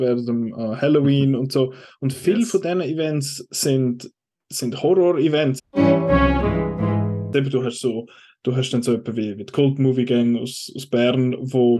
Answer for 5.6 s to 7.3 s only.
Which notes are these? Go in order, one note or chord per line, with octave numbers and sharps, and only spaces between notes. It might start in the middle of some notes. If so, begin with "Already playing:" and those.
G2 E3 G3 C#4
C2 C3 F3 C#4
G2 E3 G#3
G#2 E3 G#3